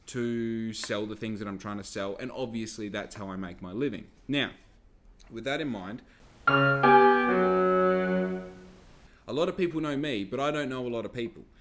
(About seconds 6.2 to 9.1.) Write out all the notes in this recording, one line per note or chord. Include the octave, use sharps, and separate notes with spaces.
C#3 F6
B3 G4 G#5
F#2 F#3